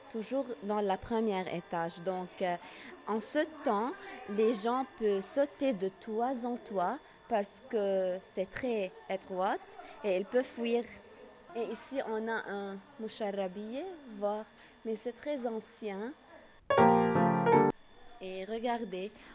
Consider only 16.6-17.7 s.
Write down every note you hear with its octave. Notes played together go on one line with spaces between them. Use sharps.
C#5
A#2 F3 A#3 G4 A#4
C#3 F3 A3
A#4
D3 G3 A#3 A4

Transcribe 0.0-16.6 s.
toujours dans la première étage. Donc, euh, en ce temps, les gens peuvent sauter de toit en toit parce que c'est très étroite et ils peuvent fuir. Et ici, on a un moucharabiye, voir, mais c'est très ancien.